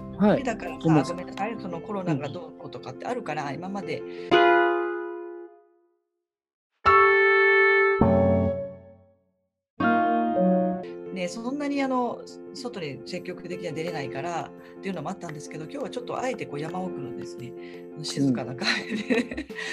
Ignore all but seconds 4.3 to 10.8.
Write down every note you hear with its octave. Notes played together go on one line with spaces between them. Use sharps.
F4 G#4 B4
G4 A4 C#6 E6
F#2 C3 A3 C#5
A#3 D#4 F4 C#6 F6
F#3 C#5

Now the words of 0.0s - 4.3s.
はい、だからさ、ごめんなさい、そのコロナがどうこうとかってあるから、今まで